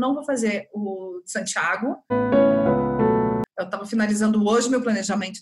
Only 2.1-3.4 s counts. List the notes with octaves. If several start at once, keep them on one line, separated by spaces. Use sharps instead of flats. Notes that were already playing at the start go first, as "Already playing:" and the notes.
Already playing: A1 B3 B4
A2 E3 C#4 C#5
C#2 B3 B4
B2 F#3 A3 A4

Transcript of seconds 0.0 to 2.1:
não vou fazer o Santiago,